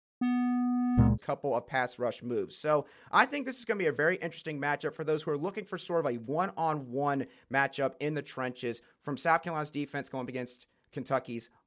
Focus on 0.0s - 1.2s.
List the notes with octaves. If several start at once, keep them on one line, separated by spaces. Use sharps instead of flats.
B3
C#2 A#2 G#3